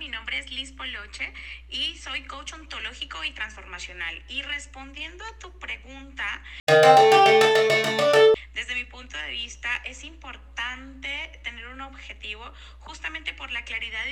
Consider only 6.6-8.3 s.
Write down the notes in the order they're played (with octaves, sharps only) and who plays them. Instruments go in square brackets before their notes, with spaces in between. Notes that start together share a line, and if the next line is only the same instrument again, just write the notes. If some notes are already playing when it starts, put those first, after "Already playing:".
[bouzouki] D#3
C4
A3
G4
A3
A4
A3
A3
A3
D4
A4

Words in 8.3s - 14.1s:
desde mi punto de vista, es importante tener un objetivo justamente por la claridad de